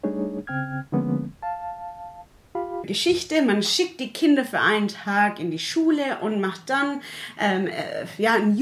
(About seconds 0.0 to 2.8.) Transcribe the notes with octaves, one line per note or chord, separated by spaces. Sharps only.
G3 A3 D4 D#4 G#4 C#5
C#3 C4 G5 F6 G#6
D3 F3 G#3 A#3 B3 C#4
F5 A5
F4 G4 F5 B5